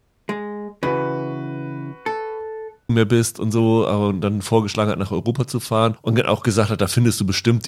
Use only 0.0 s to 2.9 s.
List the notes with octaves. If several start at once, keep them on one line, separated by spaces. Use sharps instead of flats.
G#3
C#3 E3 F#4 B4
A4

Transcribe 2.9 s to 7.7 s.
mir bist und so, aber dann vorgeschlagen hat, nach Europa zu fahren und dann auch gesagt hat, da findest du bestimmt